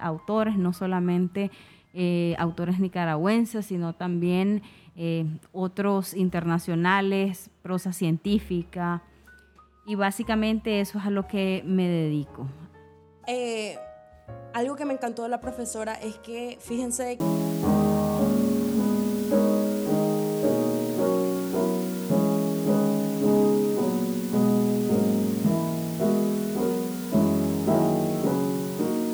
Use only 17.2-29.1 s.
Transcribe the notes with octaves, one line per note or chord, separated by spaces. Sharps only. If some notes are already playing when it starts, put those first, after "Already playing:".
Already playing: E3 G#3 C#4 E4
E2 D#3 G#3 D#4
A#2 G#3 C#4
A#2 G#3 B3
G#3 B3 D#4 A#4 C#5
D#3 G#3 D#4
B2 A#3 D#4 G#4 C#5
F#3 C#4 F#4 A#4
F#3 B3 E4 A#4
E3 G#3 C#4
D#3 G#3 C#4 G#4 B4
C#3 G#3 B3 D#4 G#4
A#2 F#3 B3
B2 G#3 B3
G#2 F#3 A#3 C#4
E3 A#3 E4
G#3 B3 F#4 A#4 E5
F#3 B3 F#4 A#4
F#2 E3 G#3 C#4 E4
D#3 F#3 A#3 E4 G#4
C#3 F#3 C#4 G#4 B4
A#3 D#4 F#4